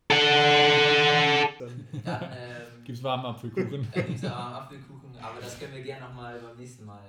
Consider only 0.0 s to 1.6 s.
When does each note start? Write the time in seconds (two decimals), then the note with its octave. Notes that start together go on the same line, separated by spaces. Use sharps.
0.11 A4 F#5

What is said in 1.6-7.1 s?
Dann Dann ähm, Gibt's warmen Apfelkuchen? äh, dieser Apfelkuchen, aber das können wir gerne nochmal beim nächsten Mal.